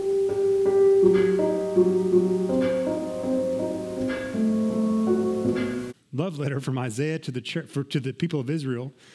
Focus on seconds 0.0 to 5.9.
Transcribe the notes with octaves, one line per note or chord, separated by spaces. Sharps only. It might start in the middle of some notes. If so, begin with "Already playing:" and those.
Already playing: G4
G4
G4
F#3
D#4
F#3
F#3
C4
D#4
C4
D#4
C4
A3
A3
F#4
B2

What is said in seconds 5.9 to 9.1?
love letter from Isaiah to the, church, for, to the people of Israel,